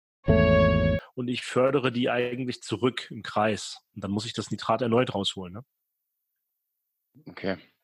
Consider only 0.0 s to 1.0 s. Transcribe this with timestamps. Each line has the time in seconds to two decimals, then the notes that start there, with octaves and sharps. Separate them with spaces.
0.28 G#1 E2 A3 C#5